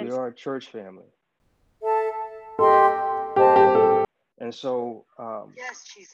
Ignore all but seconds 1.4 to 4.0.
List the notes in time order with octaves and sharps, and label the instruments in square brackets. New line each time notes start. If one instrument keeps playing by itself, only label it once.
[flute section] A4 E5 A5
[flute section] G4 D#5 G5 C6 [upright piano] A4
[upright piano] G4 [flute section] C5 D#5 A5
[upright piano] G4
A4